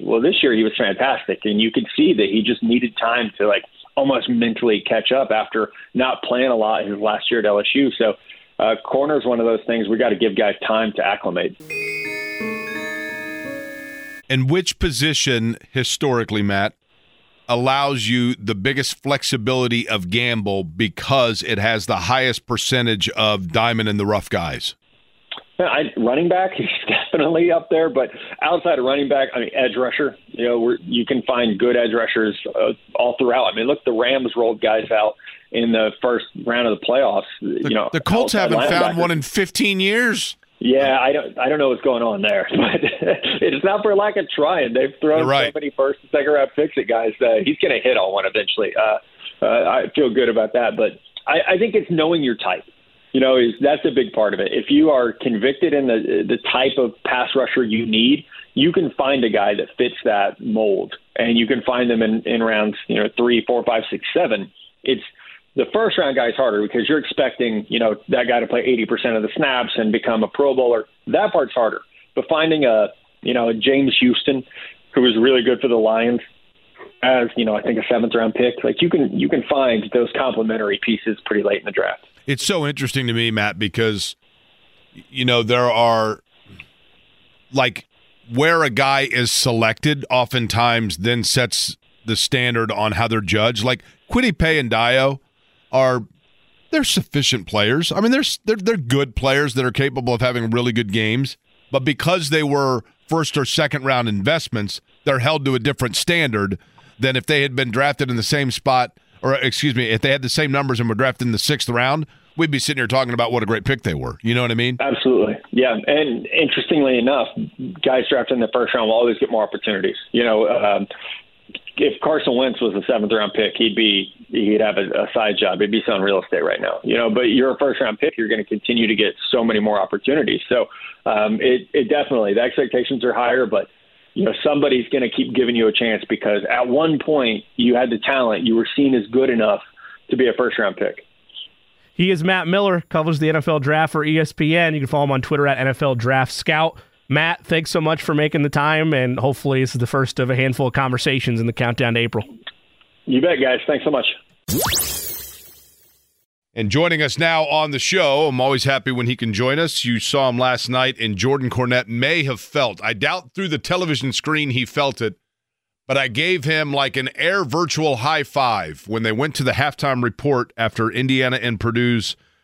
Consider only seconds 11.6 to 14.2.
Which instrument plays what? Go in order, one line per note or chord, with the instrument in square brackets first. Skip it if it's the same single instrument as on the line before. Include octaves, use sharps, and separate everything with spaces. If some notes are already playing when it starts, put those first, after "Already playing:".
Already playing: [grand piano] D#3
[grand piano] G#4 [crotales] C7 D#7
[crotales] C#7
C7 D#7
[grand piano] D#4 [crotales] A6 C#7
[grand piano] A3
[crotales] G#6
[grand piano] D#4 [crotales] A6
[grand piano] D#4
C#4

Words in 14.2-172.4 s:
And which position historically, Matt, allows you the biggest flexibility of gamble because it has the highest percentage of diamond in the rough guys? I, running back is definitely up there, but outside of running back, I mean, edge rusher. You know, where you can find good edge rushers uh, all throughout. I mean, look, the Rams rolled guys out in the first round of the playoffs. The, you know, the Colts haven't found one in 15 years. Yeah, I don't I don't know what's going on there, but it's not for lack of trying. They've thrown right. so many first and second round picks at guys. Uh, he's going to hit on one eventually. Uh, uh, I feel good about that, but I, I think it's knowing your type. You know, is that's a big part of it. If you are convicted in the the type of pass rusher you need, you can find a guy that fits that mold, and you can find them in in rounds you know three, four, five, six, seven. It's the first round guy is harder because you're expecting, you know, that guy to play 80% of the snaps and become a Pro Bowler. That part's harder. But finding a, you know, a James Houston who was really good for the Lions as, you know, I think a seventh round pick, like you can you can find those complementary pieces pretty late in the draft. It's so interesting to me, Matt, because you know, there are like where a guy is selected oftentimes then sets the standard on how they're judged. Like Kwity Paye and Dayo are they're sufficient players. I mean, they're, they're they're good players that are capable of having really good games, but because they were first or second round investments, they're held to a different standard than if they had been drafted in the same spot, or excuse me, if they had the same numbers and were drafted in the sixth round. We'd be sitting here talking about what a great pick they were. You know what I mean? Absolutely. Yeah. And interestingly enough, guys drafted in the first round will always get more opportunities. You know, um, if Carson Wentz was a seventh round pick, he'd be he'd have a, a side job. He'd be selling real estate right now, you know. But you're a first round pick, you're going to continue to get so many more opportunities. So um, it it definitely the expectations are higher, but you know somebody's going to keep giving you a chance because at one point you had the talent, you were seen as good enough to be a first round pick. He is Matt Miller, covers the NFL draft for ESPN. You can follow him on Twitter at NFL Draft Scout. Matt, thanks so much for making the time, and hopefully this is the first of a handful of conversations in the countdown to April. You bet, guys. Thanks so much. And joining us now on the show, I'm always happy when he can join us. You saw him last night, and Jordan Cornette may have felt, I doubt through the television screen he felt it, but I gave him like an air virtual high five when they went to the halftime report after Indiana and Purdue's